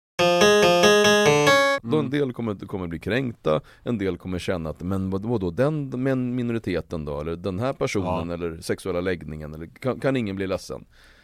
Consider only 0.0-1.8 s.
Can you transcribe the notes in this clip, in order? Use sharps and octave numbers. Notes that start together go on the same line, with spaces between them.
F3
G#3
F3
G#3
G#3
D3
C#4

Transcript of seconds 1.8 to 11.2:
Då en del kommer, kommer bli kränkta, en del kommer känna att men vad, vadå, den men minoriteten då? Eller den här personen eller sexuella läggningen eller kan, kan ingen bli ledsen?